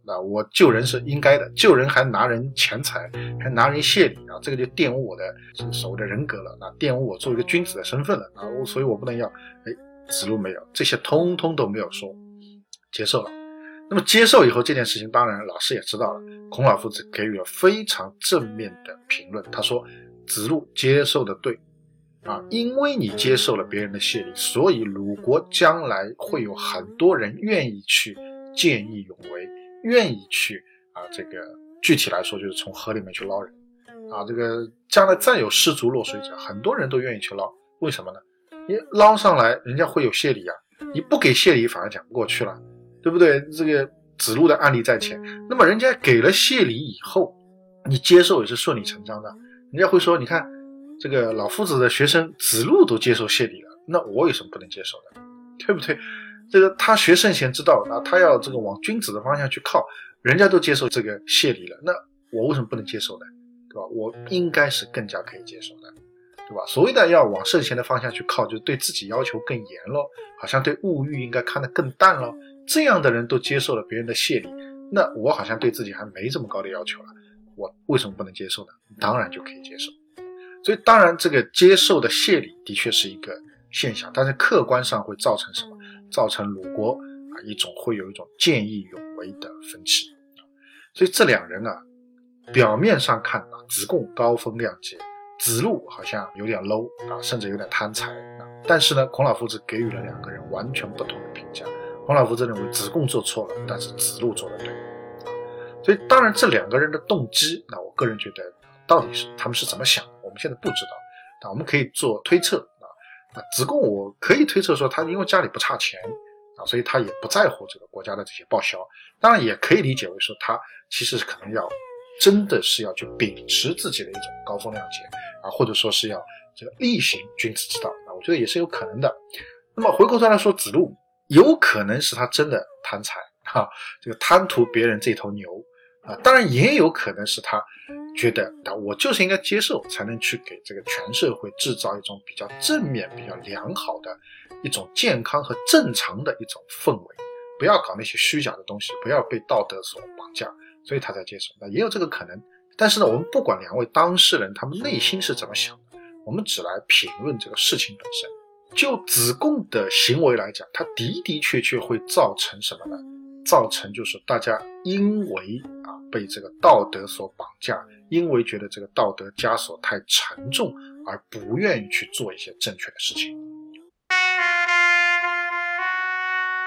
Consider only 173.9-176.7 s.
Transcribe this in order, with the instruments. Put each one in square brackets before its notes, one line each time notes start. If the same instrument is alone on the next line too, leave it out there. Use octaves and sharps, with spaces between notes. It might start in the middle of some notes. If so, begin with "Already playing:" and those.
[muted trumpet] F#4
F4
F4
F4
F4
F#4